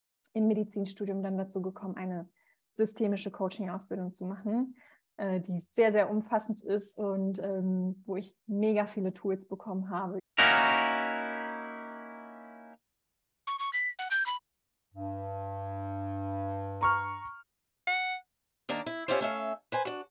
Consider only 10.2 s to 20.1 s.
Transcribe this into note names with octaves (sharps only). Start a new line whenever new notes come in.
A#3 C#4 D#4 E4 F#4 A#4
C#6
C#6
B6
F#5
G6
B5
G2
A#5 C#6 F6
F#5
D#3 A#3 D4 A#4
E4
C#4 D4 E4 F4 G4 C5
A3 C#4 E5 F5
B4 C5 G#5
D4 F#4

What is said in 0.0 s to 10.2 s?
im Medizinstudium dann dazu gekommen, eine systemische Coaching-Ausbildung zu machen, äh, die sehr, sehr umfassend ist und ähm, wo ich mega viele Tools bekommen habe